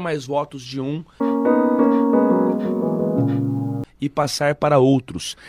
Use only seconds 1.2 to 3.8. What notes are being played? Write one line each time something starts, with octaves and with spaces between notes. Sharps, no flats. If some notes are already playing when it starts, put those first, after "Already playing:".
Already playing: A#3 C#4
B3 D#4
A#3 C#4
G#3 B3
F#3 A#3
G#3 B3
F#3 A#3
E3 G#3
E3 G#3
A#2 C#3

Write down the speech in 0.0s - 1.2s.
mais votos de um